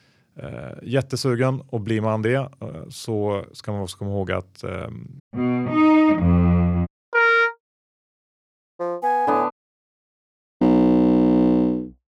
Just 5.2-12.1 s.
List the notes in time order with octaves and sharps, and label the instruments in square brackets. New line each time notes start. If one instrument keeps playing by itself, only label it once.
[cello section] B2
D#4
F2
[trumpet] A#4
[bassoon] F3
[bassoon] B3 [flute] G#5
[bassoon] A2 [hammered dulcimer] D3 B3
[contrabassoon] B1